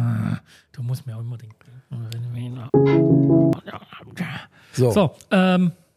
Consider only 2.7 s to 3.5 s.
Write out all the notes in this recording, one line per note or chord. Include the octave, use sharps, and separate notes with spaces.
C#3 G#4
E3
C#3
E3